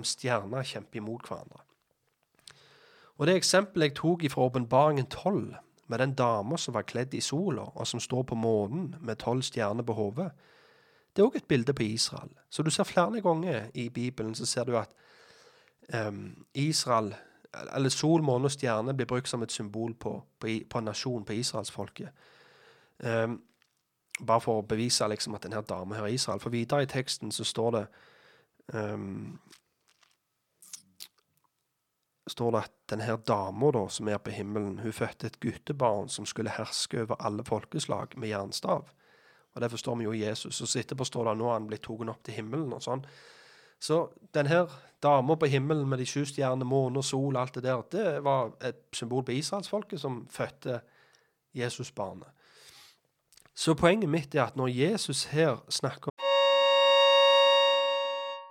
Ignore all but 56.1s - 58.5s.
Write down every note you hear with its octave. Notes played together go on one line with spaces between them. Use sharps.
C#5 A#5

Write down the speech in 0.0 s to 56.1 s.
stjerner kjemper imot hverandre. Og det eksempelet jeg tok fra åpenbaringen 12, med den dama som var kledd i sola, og som står på månen med tolv stjerner på hodet, det er òg et bilde på Israel. Så du ser flere ganger i Bibelen så ser du at um, Israel, eller sol, måne og stjerne, blir brukt som et symbol på, på, på nasjon, på israelsfolket. Um, bare for å bevise liksom, at denne dama hører Israel. For videre i teksten så står det um, står det at denne dama da, som er på himmelen, hun fødte et guttebarn som skulle herske over alle folkeslag med jernstav. Og Det forstår vi jo Jesus. Og så etterpå står det nå han blitt tatt opp til himmelen. og sånn. Så denne dama på himmelen med de sju stjernene, måne og sol, alt det der, det var et symbol på israelsfolket som fødte Jesusbarnet. Så poenget mitt er at når Jesus her snakker